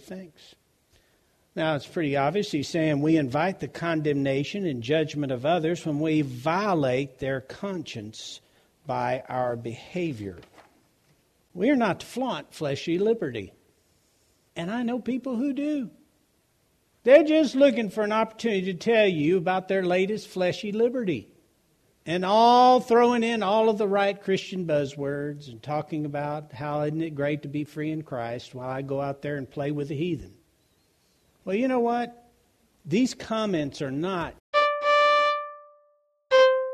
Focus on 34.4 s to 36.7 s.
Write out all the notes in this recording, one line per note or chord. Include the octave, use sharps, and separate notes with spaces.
D5
D5
C5